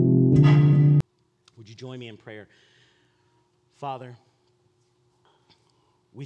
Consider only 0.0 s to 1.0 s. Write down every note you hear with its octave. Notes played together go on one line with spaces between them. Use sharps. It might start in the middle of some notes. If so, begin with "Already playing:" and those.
Already playing: G#2 C3 F3
D3
D3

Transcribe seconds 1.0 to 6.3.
Would you join me in prayer? Father, we